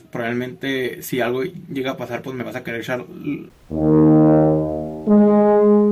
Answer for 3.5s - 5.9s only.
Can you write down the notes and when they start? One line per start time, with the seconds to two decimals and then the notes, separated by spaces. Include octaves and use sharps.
3.71 D#2
5.07 G#3